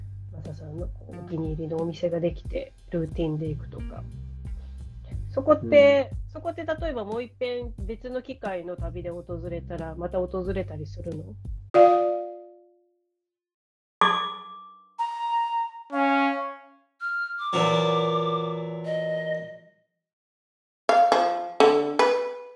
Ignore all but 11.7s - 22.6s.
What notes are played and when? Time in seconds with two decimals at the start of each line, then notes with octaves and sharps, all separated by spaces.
11.74 F4 D5 F5
14.01 D6
14.99 A#5
15.93 C#4 F5
17.01 F6
17.39 D6
17.53 E2 A#2 F#3
18.85 D#5
20.89 F5
21.12 F3
21.60 D3
21.99 B4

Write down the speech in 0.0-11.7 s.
マサさんのお気に入りのお店ができてルーティンで行くとかそこって、うん、そこって例えばもう一遍別の機会の旅で訪れたらまた訪れたりするの？